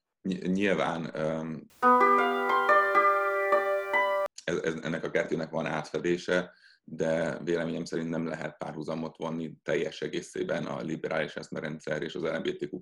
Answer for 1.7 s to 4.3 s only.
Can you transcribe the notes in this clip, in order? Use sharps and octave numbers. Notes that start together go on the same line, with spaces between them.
B3
G4
F5
C6
D5
G4
D5
B5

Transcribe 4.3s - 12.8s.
ennek a kettőnek van átfedése, de véleményem szerint nem lehet párhuzamot vonni teljes egészében a liberális eszmerendszer és az LMBTQ